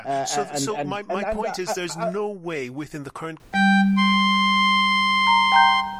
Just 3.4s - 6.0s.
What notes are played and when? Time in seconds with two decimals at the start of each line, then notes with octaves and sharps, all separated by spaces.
3.54 G3 G5
3.97 C6
5.27 A#5
5.52 G5 A#5 G6